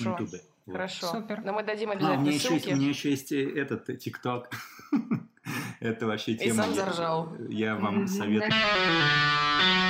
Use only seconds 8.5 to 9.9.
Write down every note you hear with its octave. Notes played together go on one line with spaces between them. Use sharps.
A3
G#3
F#3
E3
D3
F#3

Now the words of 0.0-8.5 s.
на Хорошо. Ютубе. Вот. Хорошо. Супер. Но мы дадим А, у обязательно меня еще есть, ссылки. у меня еще есть э, этот э, ТикТок. Это вообще И тема. сам я- заржал. Я вам советую.